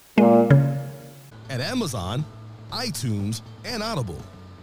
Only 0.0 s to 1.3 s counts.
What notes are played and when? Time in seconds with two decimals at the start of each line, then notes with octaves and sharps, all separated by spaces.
0.17 A#2 G#3
0.50 C#3